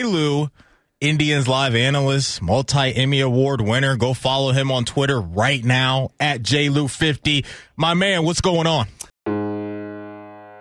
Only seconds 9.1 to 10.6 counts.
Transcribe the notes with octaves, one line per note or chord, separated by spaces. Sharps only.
G#2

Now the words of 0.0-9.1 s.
Lou, Indians live analyst, multi Emmy Award winner. Go follow him on Twitter right now at J. Lou 50. My man, what's going on?